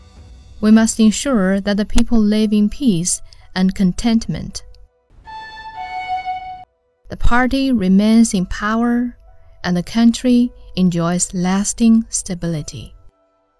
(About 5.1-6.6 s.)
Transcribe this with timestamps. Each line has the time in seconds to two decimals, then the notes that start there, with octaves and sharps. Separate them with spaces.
5.27 A5
5.77 F#5